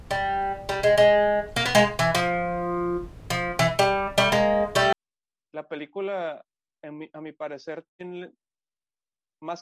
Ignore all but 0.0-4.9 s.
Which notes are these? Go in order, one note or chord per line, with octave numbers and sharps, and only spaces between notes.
G3
G3
G#3
G#3
A#3
B3
G#3 A#3
E3
F3
F3
E3
G3
G3 A3
G#3 A#3
G3 A3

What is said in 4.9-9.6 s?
la película, a mi parecer, tiene, más